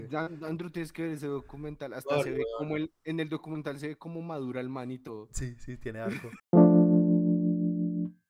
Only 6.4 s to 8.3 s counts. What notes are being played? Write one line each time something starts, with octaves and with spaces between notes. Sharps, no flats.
F3 A3 D4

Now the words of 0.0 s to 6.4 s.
Eh, Andrew, tienes que ver ese documental. Hasta No, se no, ve no. como el, en el documental se ve como madura el man y todo. Sí, sí, tiene arco.